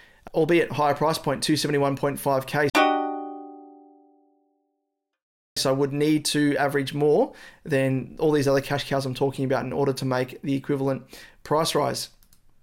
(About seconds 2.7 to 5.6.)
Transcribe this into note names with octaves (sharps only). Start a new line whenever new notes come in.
D4 F#4 G4 D#5